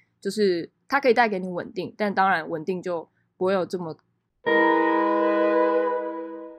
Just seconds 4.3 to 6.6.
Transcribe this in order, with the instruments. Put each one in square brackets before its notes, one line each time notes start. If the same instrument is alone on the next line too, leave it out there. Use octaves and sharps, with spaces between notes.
[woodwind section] G#3 E4 [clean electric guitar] A#4 [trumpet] B4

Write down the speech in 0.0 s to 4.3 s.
就是它可以带给你稳定，但当然稳定就不会有这么